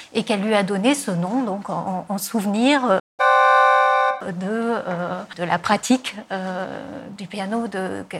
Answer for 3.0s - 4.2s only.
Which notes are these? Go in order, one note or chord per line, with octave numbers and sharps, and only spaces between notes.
C5 D5 F#5 G5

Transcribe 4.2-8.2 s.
de, la pratique du piano de,